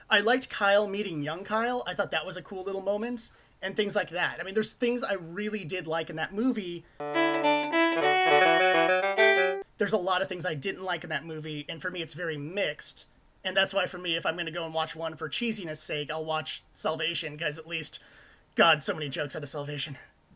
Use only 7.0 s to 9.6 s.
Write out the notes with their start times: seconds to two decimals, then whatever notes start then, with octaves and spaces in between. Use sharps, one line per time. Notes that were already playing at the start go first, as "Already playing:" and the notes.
Already playing: D3
7.14 E4
7.43 D4
7.72 E4
7.96 E3
8.01 D3 F#4
8.26 E3
8.30 D3
8.41 F#3
8.45 E3
8.59 F#3
8.74 E3
8.88 F#3
9.02 G3
9.16 A3 G4
9.37 F#3